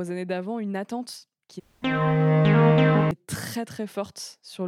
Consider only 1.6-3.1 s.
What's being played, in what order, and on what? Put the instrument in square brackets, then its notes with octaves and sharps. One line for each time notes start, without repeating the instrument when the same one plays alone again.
[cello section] D#3 [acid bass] C4
[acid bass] G#3
A#3
C4
G#3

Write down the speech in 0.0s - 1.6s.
aux années d'avant, une attente qui